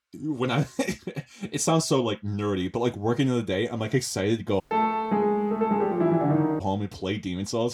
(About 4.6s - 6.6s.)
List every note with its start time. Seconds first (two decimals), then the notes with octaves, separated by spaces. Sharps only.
4.71 A3 A4
5.11 G#3 G#4
5.51 A3 A4
5.61 A3 A4
5.71 G#3 G#4
5.80 G3 G4
5.90 F3 F4
6.00 E3 E4
6.11 E3 E4
6.20 D3 D4
6.30 D#3 D#4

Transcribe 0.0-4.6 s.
when I, it sounds so like nerdy, but like working in the day, I'm like excited to go